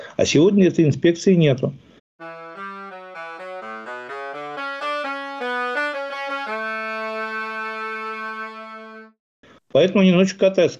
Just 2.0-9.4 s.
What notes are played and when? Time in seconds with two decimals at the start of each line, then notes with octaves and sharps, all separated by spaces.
2.19 E3
2.55 G3
2.91 F#3
3.14 E3
3.38 F#3
3.61 A2
3.86 B2
4.09 C#3
4.33 D3
4.56 C#4
4.81 D4
5.04 C#4
5.40 B3
5.75 D4
5.94 C#4
6.11 C#4
6.29 C#4
6.47 A3